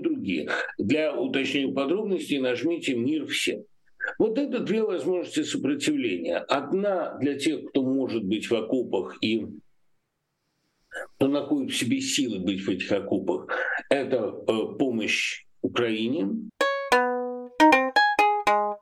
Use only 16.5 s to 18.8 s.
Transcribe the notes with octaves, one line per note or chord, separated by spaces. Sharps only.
C#5
B3
D#4
C4
G#5
G#4
G#3